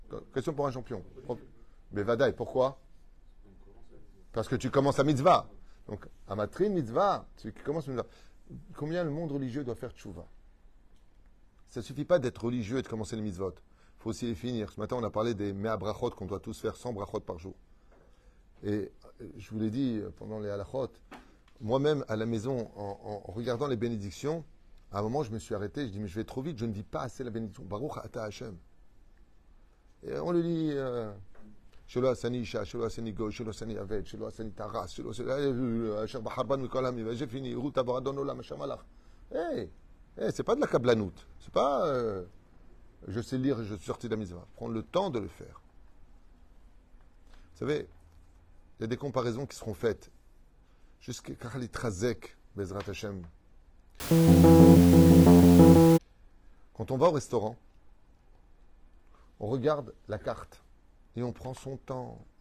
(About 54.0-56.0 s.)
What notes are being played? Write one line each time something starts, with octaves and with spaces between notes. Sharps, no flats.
E3
F2
E3
F2
F2
E3
F2
F2
F2
E3
E3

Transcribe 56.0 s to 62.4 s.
Quand on va au restaurant, on regarde la carte et on prend son temps.